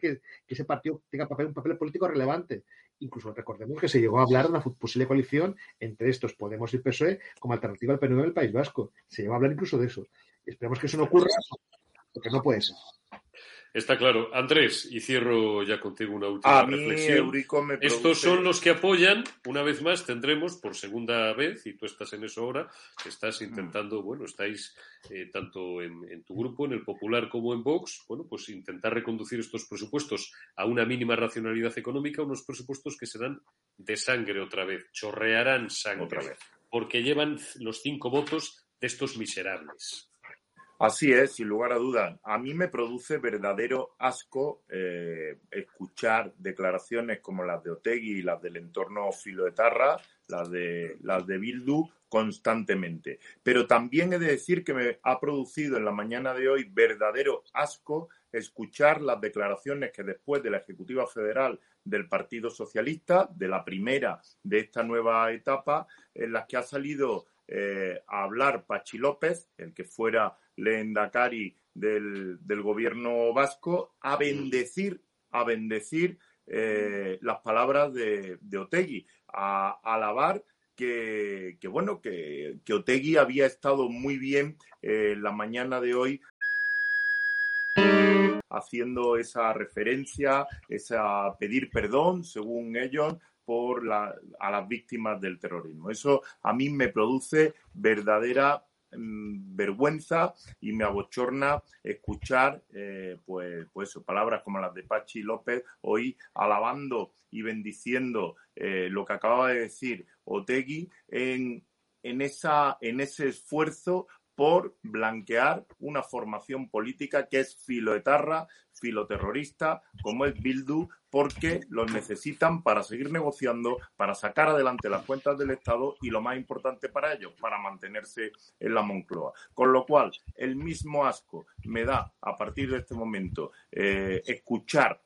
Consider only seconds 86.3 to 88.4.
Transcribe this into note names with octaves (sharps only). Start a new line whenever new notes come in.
G#6
G3 G#3 D#4 D5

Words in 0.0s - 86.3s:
que, ese partido tenga papel, un papel político relevante. Incluso recordemos que se llegó a hablar de una posible coalición entre estos Podemos y PSOE como alternativa al PNV del País Vasco. Se llegó a hablar incluso de eso. Esperemos que eso no ocurra, porque no puede ser. Está claro. Andrés, y cierro ya contigo una última reflexión. Estos son los que apoyan, una vez más tendremos por segunda vez, y tú estás en eso ahora, estás intentando, bueno, estáis eh, tanto en, tu grupo, en el Popular como en Vox, bueno, pues intentar reconducir estos presupuestos a una mínima racionalidad económica, unos presupuestos que serán de sangre otra vez, chorrearán sangre, otra vez. porque llevan los cinco votos de estos miserables. Así es, sin lugar a dudas. A mí me produce verdadero asco eh, escuchar declaraciones como las de Otegui y las del entorno filoetarra, las de, las de Bildu, constantemente. Pero también he de decir que me ha producido en la mañana de hoy verdadero asco escuchar las declaraciones que después de la Ejecutiva Federal del Partido Socialista, de la primera de esta nueva etapa, en las que ha salido eh, a hablar Pachi López, el que fuera Leendakari del, del gobierno vasco, a bendecir, a bendecir eh, las palabras de, de Otegui, a, alabar que, que, bueno, que, que, Otegui había estado muy bien eh, la mañana de hoy